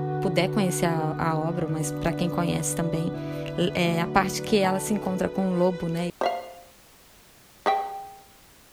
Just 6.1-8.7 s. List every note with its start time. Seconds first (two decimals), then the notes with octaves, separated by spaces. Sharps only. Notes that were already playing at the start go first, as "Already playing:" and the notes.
6.21 C5 E5 F5
7.66 G#4 E5 G5